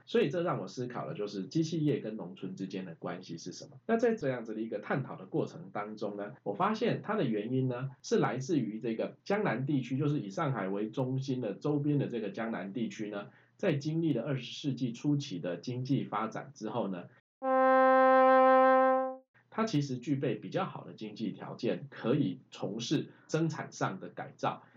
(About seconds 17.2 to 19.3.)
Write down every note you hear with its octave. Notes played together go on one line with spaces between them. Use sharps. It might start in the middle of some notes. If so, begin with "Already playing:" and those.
C4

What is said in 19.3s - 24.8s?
它其实具备比较好的经济条件，可以从事生产上的改造。